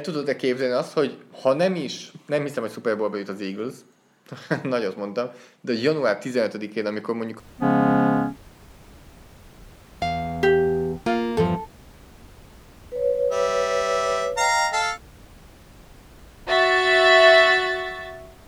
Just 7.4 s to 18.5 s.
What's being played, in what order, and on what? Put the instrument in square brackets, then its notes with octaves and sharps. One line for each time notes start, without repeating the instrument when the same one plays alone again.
[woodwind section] C#3 F3 G#3 B3 C#4
[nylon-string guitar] E2 F5
[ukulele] G4
[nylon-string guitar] A#3 [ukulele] F4
[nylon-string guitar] E2 G2 F3 [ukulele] A4
[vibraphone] B4 C#5
[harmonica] G3 E5
[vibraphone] D#5 G5 [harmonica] F5 A#5
[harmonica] A4 F5 [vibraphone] E6
[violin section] F#4 E5 A6